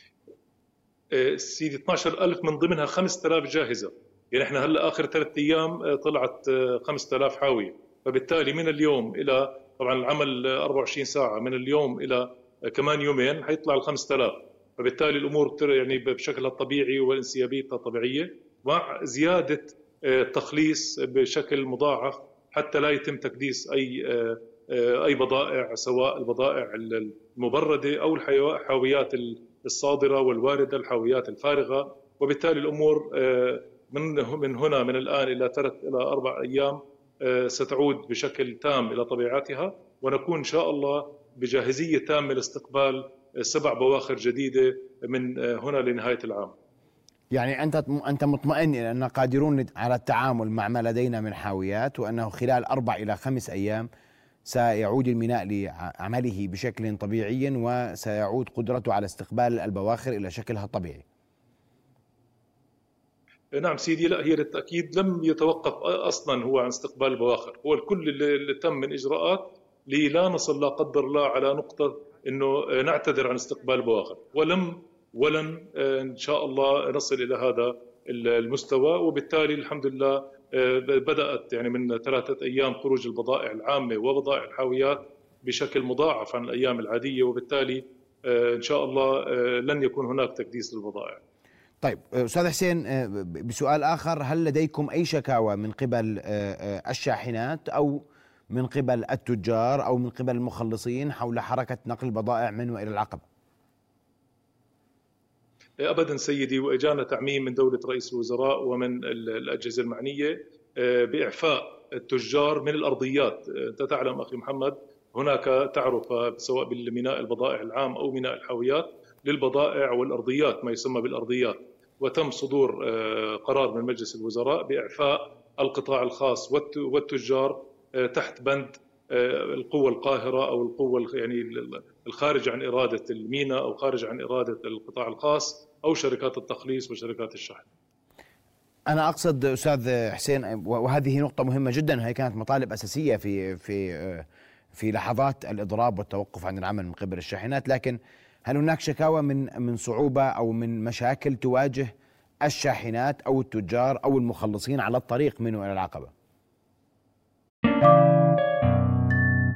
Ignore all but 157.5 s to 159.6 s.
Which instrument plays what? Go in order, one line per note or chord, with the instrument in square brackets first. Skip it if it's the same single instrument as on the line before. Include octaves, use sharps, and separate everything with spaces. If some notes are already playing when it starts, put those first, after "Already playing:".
[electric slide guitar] A#3 C#4 D4
[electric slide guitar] C#3 E3 [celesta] D5 F5 D6
[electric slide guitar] C#5
F#2 B2
[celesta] A6